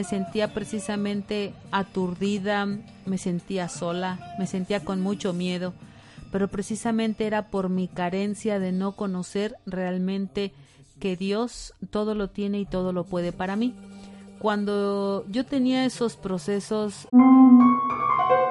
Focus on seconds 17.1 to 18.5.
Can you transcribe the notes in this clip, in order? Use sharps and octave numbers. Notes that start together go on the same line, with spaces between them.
B3
C4 C6
C4
B3
C#6
D6
C#6
C6
F#5
C5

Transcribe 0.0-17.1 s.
sentía precisamente aturdida, me sentía sola, me sentía con mucho miedo, pero precisamente era por mi carencia de no conocer realmente que Dios todo lo tiene y todo lo puede para mí. Cuando yo tenía esos procesos,